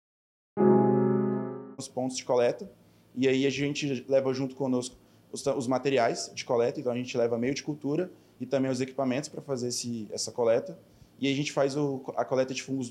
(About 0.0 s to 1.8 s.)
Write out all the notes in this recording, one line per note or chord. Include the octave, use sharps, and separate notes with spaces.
C3 F#3 G#3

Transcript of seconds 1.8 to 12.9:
os pontos de coleta. E aí a gente leva junto conosco os, os materiais de coleta. Então a gente leva meio de cultura e também os equipamentos para fazer esse, essa coleta. E aí a gente faz o, a coleta de fungos